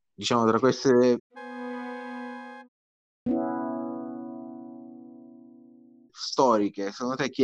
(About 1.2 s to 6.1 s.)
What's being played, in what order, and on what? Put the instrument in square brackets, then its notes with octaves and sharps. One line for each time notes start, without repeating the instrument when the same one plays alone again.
[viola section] B3 [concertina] C5 G#5
[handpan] B3 C#4 E4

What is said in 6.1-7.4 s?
storiche, secondo te chi